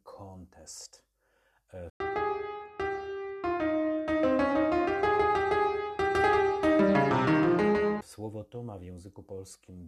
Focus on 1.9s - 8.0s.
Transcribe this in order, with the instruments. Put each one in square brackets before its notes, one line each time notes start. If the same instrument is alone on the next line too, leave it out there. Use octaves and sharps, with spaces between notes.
[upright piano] G4
G#4
G4
F4
D#4
D#4
C4
C#4
D#4
F4
G4
G#4
G#4
G4
G#4
G4
G4
G#4
G4
D#4
G3
C#3
C3
D#3
F3
G#3
G#3